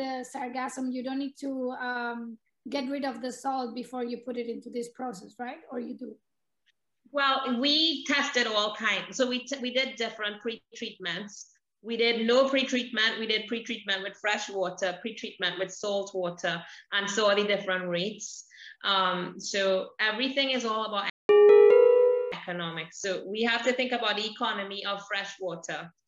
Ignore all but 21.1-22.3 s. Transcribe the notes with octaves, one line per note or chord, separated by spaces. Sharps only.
G#4
A#4
B4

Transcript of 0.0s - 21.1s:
the sargassum. You don't need to um, get rid of the salt before you put it into this process, right? Or you do? Well, we tested all kinds. So we, t- we did different pre-treatments. We did no pre-treatment. We did pre-treatment with fresh water, pre-treatment with salt water, and saw the different rates. Um, so everything is all about